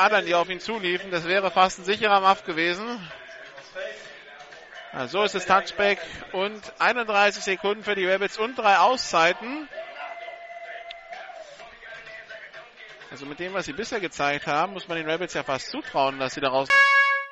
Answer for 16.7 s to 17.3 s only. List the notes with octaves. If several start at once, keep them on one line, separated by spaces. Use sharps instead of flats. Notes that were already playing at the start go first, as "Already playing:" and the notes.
Already playing: C#5